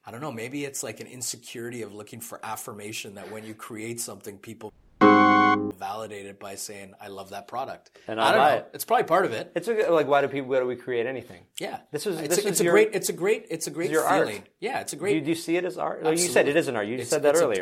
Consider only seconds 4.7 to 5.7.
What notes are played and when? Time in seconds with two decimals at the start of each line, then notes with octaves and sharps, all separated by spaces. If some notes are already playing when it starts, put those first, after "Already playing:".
5.01 G#2 G3 C4 F#5 C6 C#6